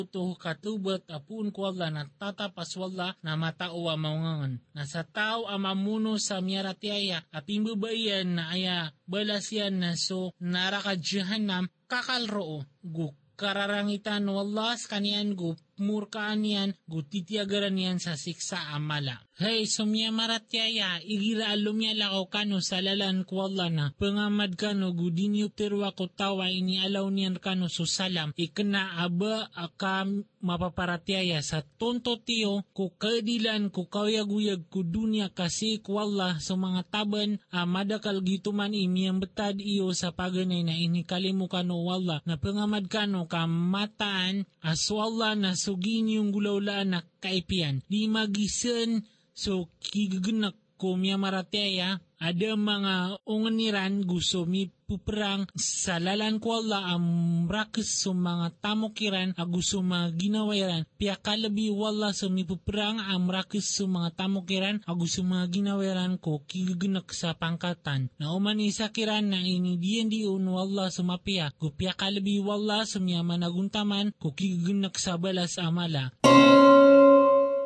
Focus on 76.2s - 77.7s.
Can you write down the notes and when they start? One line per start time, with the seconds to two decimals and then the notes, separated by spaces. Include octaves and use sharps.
76.24 C#4 C5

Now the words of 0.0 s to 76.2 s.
to katubat apun ko wala na tatapas wala na matao maungangan. Na sa tao amamuno sa miyaratiaya apimbubayan na aya balasyan na so narakadyahanam kakalroo guk kararangitan wallas kanian gup yan, gutitiagaran sa siksa amala. Hey, sumya maratyaya, igira alumya lakaw kano sa lalan kwalla na, pangamad kano gudinyo terwa ko tawa ini alaw niyan kano susalam, ikna aba akam mapaparatyaya sa tonto tiyo ko kadilan ko kayaguyag ko dunya kasi kwalla sa mga taban a madakal gituman imiyang betad iyo sa paganay na inikalimu kano wala na pangamad kano kamataan aswalla na sugin yung gulaulaan na kaipian. Di magisan so kigagenak ko miya marateya ada mga unganiran gusto mi puperang sa lalan ko Allah ang rakis sa mga tamokiran aguso mga ginawairan. Pia kalabi wala sa mipuperang ang rakis sa mga tamokiran aguso mga ginawairan ko kigagnak sa pangkatan. Na uman isa kiran na ini diyan diun wala sa mapia. Ko pia kalabi wala sa miya managuntaman ko kigagnak sa balas amala.